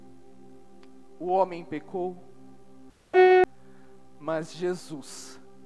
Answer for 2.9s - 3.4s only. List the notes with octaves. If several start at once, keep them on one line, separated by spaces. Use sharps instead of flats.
F#4